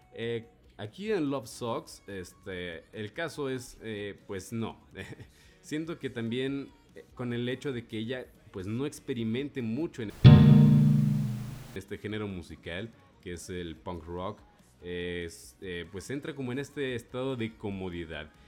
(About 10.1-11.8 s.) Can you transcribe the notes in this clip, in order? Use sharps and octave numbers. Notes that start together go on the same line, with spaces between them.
B2 D3 G#3 A#3